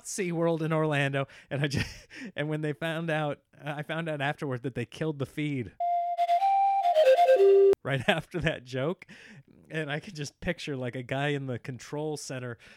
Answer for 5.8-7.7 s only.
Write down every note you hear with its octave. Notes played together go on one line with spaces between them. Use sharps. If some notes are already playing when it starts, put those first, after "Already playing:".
Already playing: F5
F5
F5
G5
F5
D#5
C5
F5
C5
G4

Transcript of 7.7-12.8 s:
right after that joke. And I could just picture like a guy in the control center